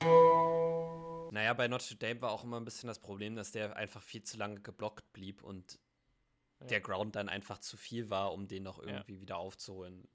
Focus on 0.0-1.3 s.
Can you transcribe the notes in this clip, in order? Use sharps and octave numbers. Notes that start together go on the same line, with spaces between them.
E3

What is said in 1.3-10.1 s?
Naja, bei Notre Dame war auch immer ein bisschen das Problem, dass der einfach viel zu lange geblockt blieb und der Ground dann einfach zu viel war, um den noch irgendwie ja. wieder aufzuholen.